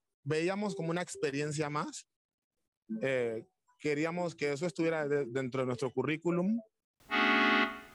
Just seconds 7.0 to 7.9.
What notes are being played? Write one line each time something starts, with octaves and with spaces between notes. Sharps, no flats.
A3 B3 C#4 D4 F#4 G#4